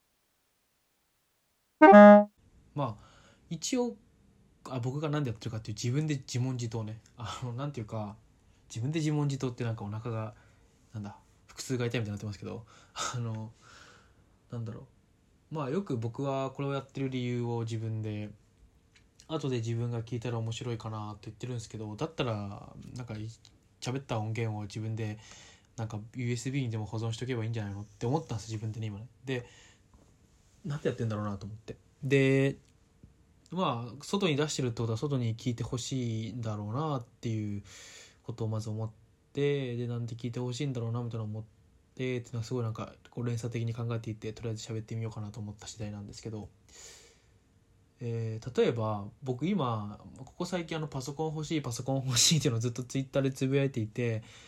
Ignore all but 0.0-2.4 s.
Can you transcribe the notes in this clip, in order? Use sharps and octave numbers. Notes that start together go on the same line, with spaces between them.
D#4
G4
G#3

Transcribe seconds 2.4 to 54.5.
まあ一応あ僕が何でやってるかっていう自分で自問自答ね。あのなんていうか自分で自問自答ってなんかお腹がなんだ腹痛が痛いみたいになってますけどあのなんだろう。まあよく僕はこれをやってる理由を自分で後で自分が聞いたら面白いかなって言ってるんですけどだったらなんか喋った音源を自分で なんか USB にでも保存しとけばいいんじゃないのって思ったんです自分でね今ね。でなんでやってんだろうなと思って。でまあ外に出してるってことは外に聞いてほしいんだろうなっていうことをまず思ってでなんで聞いてほしいんだろうなみたいな思ってっていうのはすごいなんかこう連鎖的に考えていってとりあえず喋ってみようかなと思った次第なんですけど、えー、例えば僕今ここ最近あのパソコン欲しいパソコン欲しいっていうのをずっとツイッターでつぶやいていて